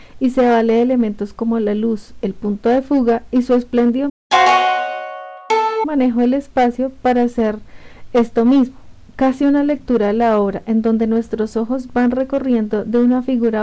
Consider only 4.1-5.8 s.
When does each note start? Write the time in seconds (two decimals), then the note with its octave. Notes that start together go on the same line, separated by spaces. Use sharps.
4.31 F#4 C5 F5 G#5
4.46 C#5 D#5 F#5
5.50 A4